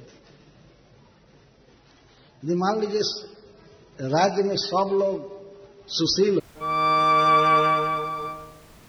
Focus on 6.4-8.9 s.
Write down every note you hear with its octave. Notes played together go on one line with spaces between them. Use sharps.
D#3 D6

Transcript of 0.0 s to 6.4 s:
थी। यदि मान लीजिए, राज्य में सब लोग सुशील